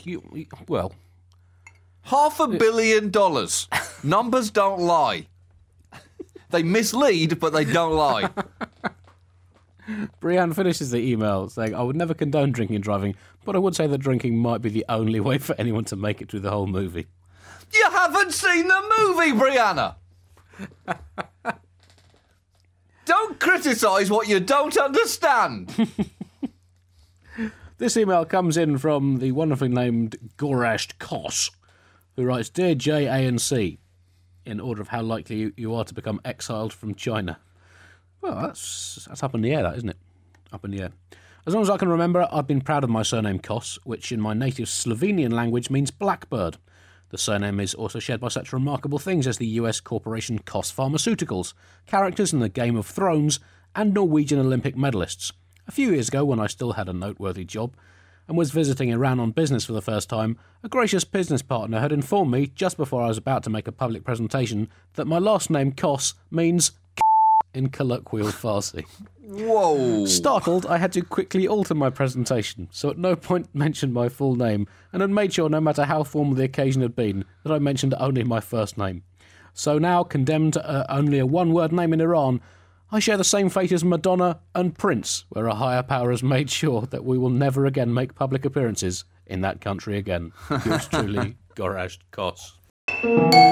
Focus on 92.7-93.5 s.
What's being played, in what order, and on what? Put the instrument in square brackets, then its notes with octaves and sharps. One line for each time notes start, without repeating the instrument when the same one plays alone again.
[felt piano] E7
A#3
E3
[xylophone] F#5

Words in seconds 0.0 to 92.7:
You, you- well, Half a billion dollars. Numbers don't lie. They mislead, but they don't lie. Brianne finishes the email saying, I would never condone drinking and driving, but I would say that drinking might be the only way for anyone to make it through the whole movie. You haven't seen the movie, Brianna. don't criticise what you don't understand. This email comes in from the wonderfully named Gorazd Kos, who writes Dear J, A, and C, in order of how likely you are to become exiled from China. Well, that's, that's up in the air, that, isn't it? Up in the air. As long as I can remember, I've been proud of my surname Kos, which in my native Slovenian language means blackbird. The surname is also shared by such remarkable things as the US corporation Kos Pharmaceuticals, characters in the Game of Thrones, and Norwegian Olympic medalists. A few years ago, when I still had a noteworthy job and was visiting Iran on business for the first time, a gracious business partner had informed me just before I was about to make a public presentation that my last name Kos means in colloquial Farsi. Whoa. Startled, I had to quickly alter my presentation, so at no point mentioned my full name, and had made sure, no matter how formal the occasion had been, that I mentioned only my first name. So now, condemned to uh, only a one word name in Iran, I share the same fate as Madonna and Prince, where a higher power has made sure that we will never again make public appearances in that country again. Yours truly, Gorazd Kos.